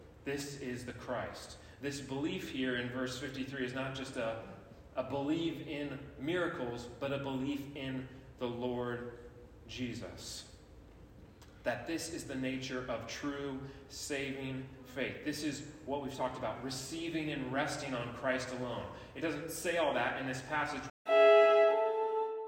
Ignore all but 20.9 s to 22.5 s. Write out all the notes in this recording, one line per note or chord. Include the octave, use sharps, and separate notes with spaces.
G#4 E5
A4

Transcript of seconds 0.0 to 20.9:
This is the Christ. This belief here in verse 53 is not just a, a belief in miracles, but a belief in the Lord Jesus. That this is the nature of true saving faith. This is what we've talked about receiving and resting on Christ alone. It doesn't say all that in this passage.